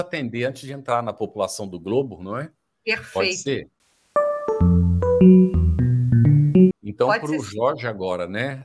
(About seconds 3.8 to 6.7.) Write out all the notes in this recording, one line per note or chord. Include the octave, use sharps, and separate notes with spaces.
D5
A4
F2
B4
F#3
E2
B2
A#2
D3
F#3